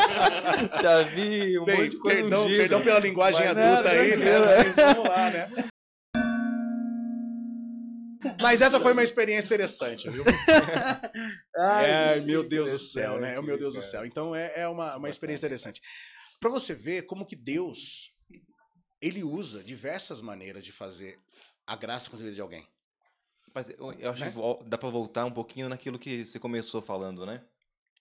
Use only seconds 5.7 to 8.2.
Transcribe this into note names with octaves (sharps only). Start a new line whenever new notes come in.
A#3 C4 D#5